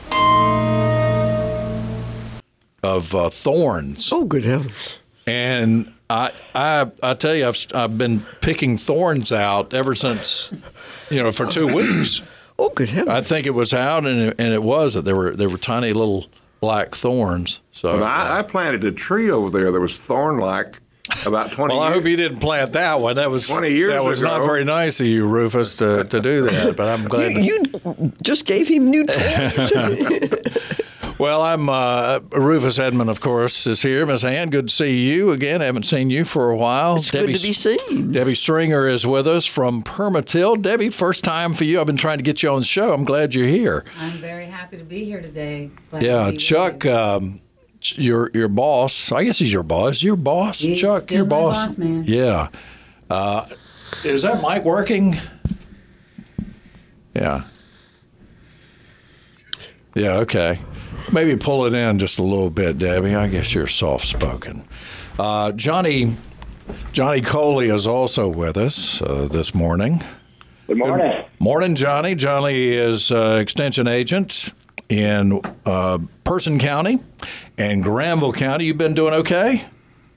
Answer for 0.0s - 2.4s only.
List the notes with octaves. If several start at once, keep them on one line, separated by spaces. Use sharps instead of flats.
A#1 A3 D#4 C6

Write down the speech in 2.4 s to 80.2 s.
of uh, thorns. Oh, good heavens. And I, I, I tell you, I've, I've been picking thorns out ever since, you know, for two weeks. Oh, good heavens. I think it was out, and it, and it was. that There were there were tiny little black thorns. So, But I, uh, I planted a tree over there that was thorn-like about 20 well, I hope you didn't plant that one. That was 20 years That was not very nice of you, Rufus, to, to do that. But I'm glad. you, you just gave him new toys. Well, I'm uh, Rufus Edmond, of course, is here. Miss Ann, good to see you again. I haven't seen you for a while. it's good to be seen. Debbie Stringer is with us from PermaTill. Debbie, first time for you. I've been trying to get you on the show. I'm glad you're here. I'm very happy to be here today. Glad Yeah, be with Chuck, um, your your boss. I guess he's your boss. Your boss, He's Chuck. still your my boss. boss, man. Yeah. Uh, is that mic working? Yeah. Yeah. Okay. Maybe pull it in just a little bit, Debbie. I guess you're soft spoken. Uh, Johnny. Johnny Coley is also with us uh, this morning. Good morning. Morning, Johnny. Johnny is uh, extension agent in uh, Person County and Granville County. You've been doing okay?